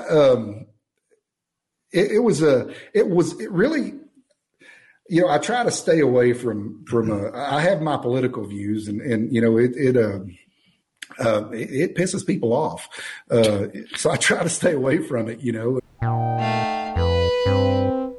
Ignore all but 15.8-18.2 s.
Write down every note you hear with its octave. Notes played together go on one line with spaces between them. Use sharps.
A#2 D#4 F#5 G5
A3 F5
F2 B4
G2 C4